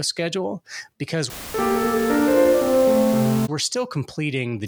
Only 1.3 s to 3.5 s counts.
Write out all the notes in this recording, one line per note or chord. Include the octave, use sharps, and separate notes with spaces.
A4
A#3 G4
A4
A#3
A4
D4 A#4
C5
F4
C5
D5
C4 C5
A3
C3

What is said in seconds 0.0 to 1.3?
schedule because